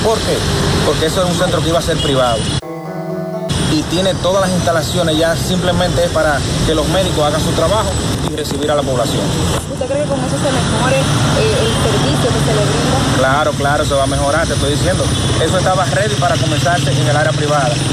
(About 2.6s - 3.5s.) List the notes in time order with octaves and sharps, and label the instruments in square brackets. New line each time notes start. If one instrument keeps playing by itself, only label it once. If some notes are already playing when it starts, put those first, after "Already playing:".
[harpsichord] D#3 [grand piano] E3
[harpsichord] F#2
F#2
A3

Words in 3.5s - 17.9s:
y tiene todas las instalaciones ya simplemente es para que los médicos hagan su trabajo y recibir a la población. ¿Usted cree que con eso se mejore eh, el servicio que se le brinda? Claro, claro, se va a mejorar, te estoy diciendo. Eso estaba ready para comenzarse en el área privada.